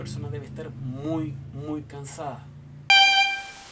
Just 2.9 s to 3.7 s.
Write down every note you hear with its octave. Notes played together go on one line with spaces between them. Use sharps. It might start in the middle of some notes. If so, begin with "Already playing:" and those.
Already playing: G5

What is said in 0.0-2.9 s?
persona debe estar muy, muy cansada,